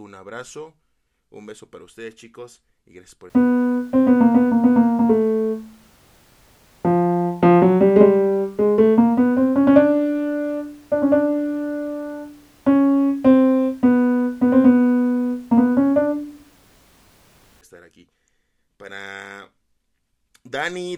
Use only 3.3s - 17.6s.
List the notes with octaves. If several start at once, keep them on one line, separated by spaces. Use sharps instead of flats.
B3
C4
B3
A#3
B3
A#3
B3
A#3
A#3
A3
F3
F3
F#3
G3
G#3
G3
G#3
A3
A#3
B3
C4
C#4
C#4
D4
D4
C#4
D4
C#4
C4
B3
B3
C4
B3
A#3
B3
C#4
D4